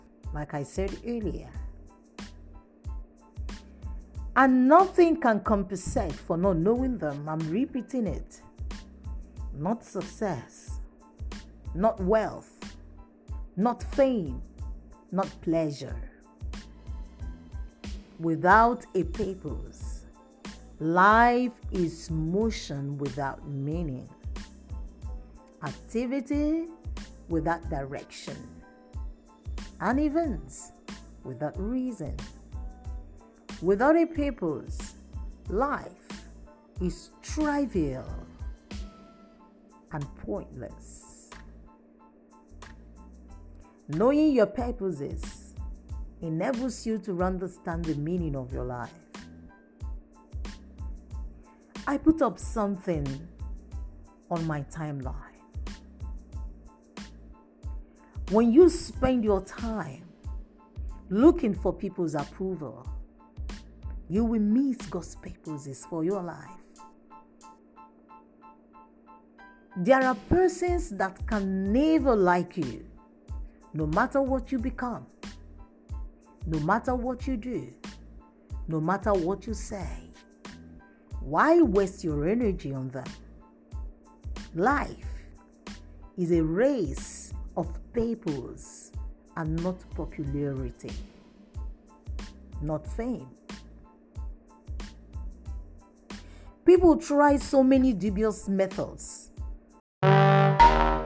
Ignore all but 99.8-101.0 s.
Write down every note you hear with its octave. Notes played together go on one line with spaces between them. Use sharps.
D3 G3
F#1 D#2 A#5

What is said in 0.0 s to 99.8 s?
like I said earlier. And nothing can compensate for not knowing them. I'm repeating it. Not success, not wealth, not fame, not pleasure. Without a purpose, life is motion without meaning activity without direction, and events without reason. Without a purpose, life is trivial and pointless. Knowing your purposes enables you to understand the meaning of your life. I put up something on my timeline. When you spend your time looking for people's approval, you will miss God's purposes for your life. There are persons that can never like you, no matter what you become, no matter what you do, no matter what you say. Why waste your energy on them? Life is a race of purpose and not popularity, not fame. People try so many dubious methods